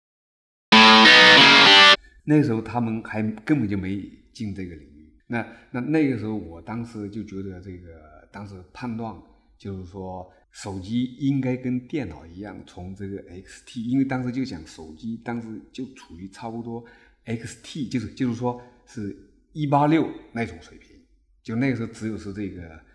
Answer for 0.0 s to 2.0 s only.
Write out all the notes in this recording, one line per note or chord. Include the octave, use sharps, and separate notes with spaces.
A2
B3 D#4
C#3 A#3
D4 G4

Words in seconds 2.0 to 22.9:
那时候他们还根本就没进这个领域。那那那个时候，我当时就觉得这个，当时判断 就是说，手机应该跟电脑一样，从这个 XT，因为当时就想手机，当时就处于差不多 XT，就是就是说是 一八六那种水平，就那个时候只有是这个